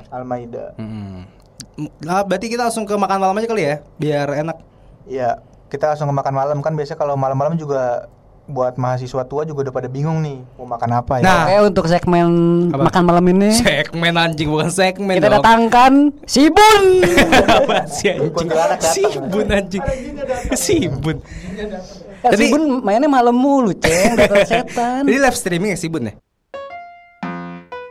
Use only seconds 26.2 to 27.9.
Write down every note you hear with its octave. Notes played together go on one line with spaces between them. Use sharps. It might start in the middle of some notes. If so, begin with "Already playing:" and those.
C#5
F5
F2
B4